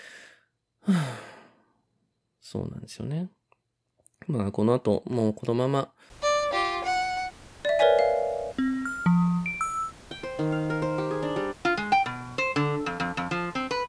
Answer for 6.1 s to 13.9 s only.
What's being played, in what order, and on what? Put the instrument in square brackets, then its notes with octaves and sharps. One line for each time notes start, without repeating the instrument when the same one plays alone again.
[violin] D5
F4 G4
F#5
[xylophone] D5 E5
A#4 B4 C#5 D5 E5 G#5
F5
[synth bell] C4
F6
F3
D7
E6
[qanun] G5
C5
D#3
F5
A#4
C5
G4
G#4
D4
G3
[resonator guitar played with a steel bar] F4
G#3
G5
B2
C5
D3
F2
F2
F2
F3
C4
B4